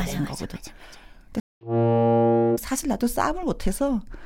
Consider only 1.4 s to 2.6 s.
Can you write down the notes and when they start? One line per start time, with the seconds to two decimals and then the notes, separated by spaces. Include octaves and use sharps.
1.64 A#2